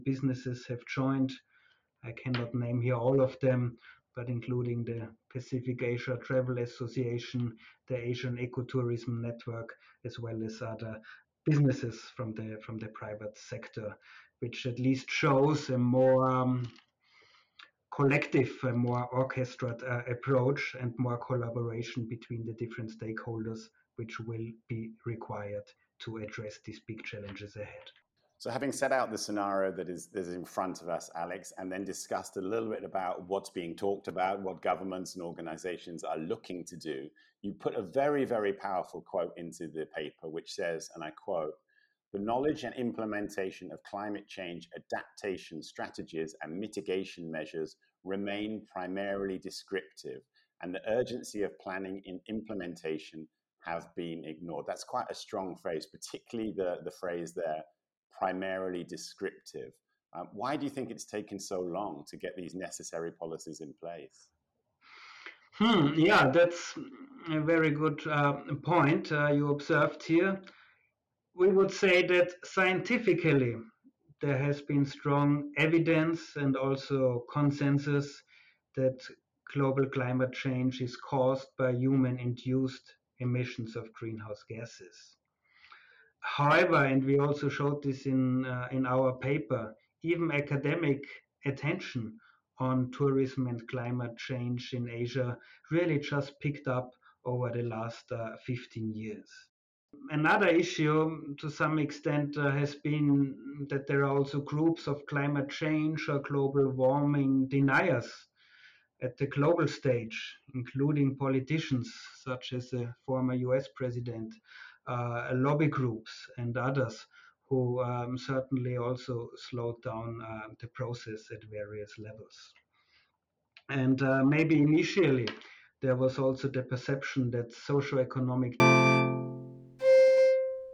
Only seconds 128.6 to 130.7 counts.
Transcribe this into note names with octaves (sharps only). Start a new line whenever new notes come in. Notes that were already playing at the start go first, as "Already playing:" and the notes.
Already playing: C3 F3 A3 D6
C5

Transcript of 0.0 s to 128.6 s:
businesses have joined I cannot name here all of them, but including the Pacific Asia Travel Association, the Asian Ecotourism Network, as well as other businesses from the from the private sector, which at least shows a more um, collective, a more orchestrated uh, approach and more collaboration between the different stakeholders, which will be required to address these big challenges ahead. So, having set out the scenario that is, that is in front of us, Alex, and then discussed a little bit about what's being talked about, what governments and organizations are looking to do, you put a very, very powerful quote into the paper, which says, and I quote, the knowledge and implementation of climate change adaptation strategies and mitigation measures remain primarily descriptive, and the urgency of planning in implementation have been ignored. That's quite a strong phrase, particularly the, the phrase there primarily descriptive. Um, why do you think it's taken so long to get these necessary policies in place? Hmm, yeah, that's a very good uh, point uh, you observed here. We would say that scientifically there has been strong evidence and also consensus that global climate change is caused by human induced emissions of greenhouse gases. However, and we also showed this in uh, in our paper, even academic attention on tourism and climate change in Asia really just picked up over the last uh, 15 years. Another issue to some extent uh, has been that there are also groups of climate change or global warming deniers at the global stage, including politicians such as the former US president lobby groups and others who um, certainly also slowed down uh, the process at various levels. And uh, maybe initially there was also the perception that socioeconomic